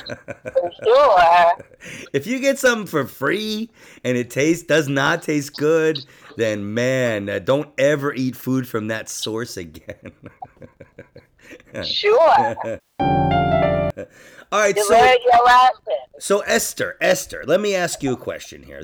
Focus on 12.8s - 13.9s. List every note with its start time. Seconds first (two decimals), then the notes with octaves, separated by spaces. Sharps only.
12.99 F1 F2 D3 G3 C#4 G5
13.31 F5
13.51 E5
13.62 D5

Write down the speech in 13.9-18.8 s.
All right, you so so Ester, Ester, let me ask you a question here.